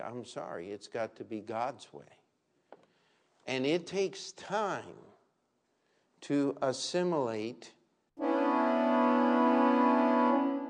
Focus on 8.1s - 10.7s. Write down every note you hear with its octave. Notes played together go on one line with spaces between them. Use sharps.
B3 C#4 D4 E4